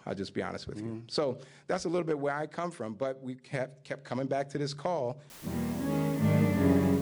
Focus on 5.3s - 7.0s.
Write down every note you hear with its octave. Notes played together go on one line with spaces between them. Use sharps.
E2 B2 G3 A#3
D#3 G#3 C#4
G#2 D#3 F#3 A3 D4
F#2 C#3 E3 G3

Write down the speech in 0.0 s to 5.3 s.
I'll just be honest with mm-hmm. you. So that's a little bit where I come from. But we kept kept coming back to this call.